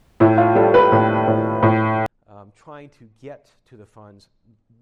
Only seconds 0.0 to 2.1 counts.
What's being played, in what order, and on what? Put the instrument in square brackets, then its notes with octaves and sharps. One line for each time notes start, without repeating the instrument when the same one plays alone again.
[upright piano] A2 E4
F4
G3 A4
B4
A2
A2
A2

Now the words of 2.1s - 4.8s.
um, trying to get to the funds,